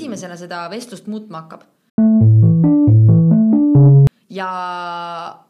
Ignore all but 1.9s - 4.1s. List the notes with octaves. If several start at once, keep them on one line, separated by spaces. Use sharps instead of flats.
A3
A2
E3
D4
A2
E3
A3
D4
C#3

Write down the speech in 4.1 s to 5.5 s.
ja